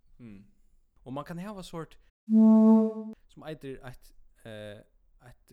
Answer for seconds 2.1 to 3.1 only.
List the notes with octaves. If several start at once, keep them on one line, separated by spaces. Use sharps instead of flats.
A3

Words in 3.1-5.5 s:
Som äter ett uh, ett